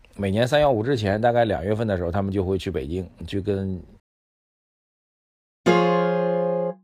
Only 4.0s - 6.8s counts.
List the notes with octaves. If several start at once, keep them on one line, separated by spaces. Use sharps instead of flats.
F3 F4 G#4 C5 C#5